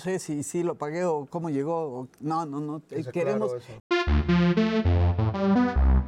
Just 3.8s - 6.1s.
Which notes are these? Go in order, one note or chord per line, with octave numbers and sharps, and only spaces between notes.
F4
D2
F3
A3
F2
F2
A2
G3
B3
C2